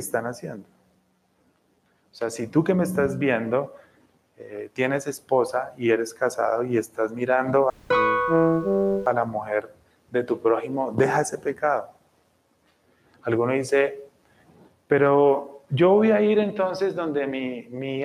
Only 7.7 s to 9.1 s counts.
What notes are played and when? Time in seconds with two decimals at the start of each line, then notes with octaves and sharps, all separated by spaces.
7.90 A2 B4 C#6 D#6
8.30 E3
8.65 G3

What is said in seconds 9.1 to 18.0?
a la mujer de tu prójimo, deja ese pecado. Alguno dice, pero yo voy a ir entonces donde mi, mi